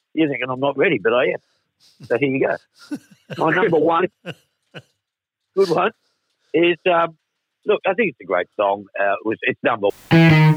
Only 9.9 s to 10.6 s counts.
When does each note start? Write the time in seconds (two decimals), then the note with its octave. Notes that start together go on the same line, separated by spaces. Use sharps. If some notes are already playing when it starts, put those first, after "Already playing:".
10.12 E3
10.30 D#3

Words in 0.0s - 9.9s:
you're thinking I'm not ready, but I am. So here you go. My number one, good one, is um, look. I think it's a great song. Uh, it was it's number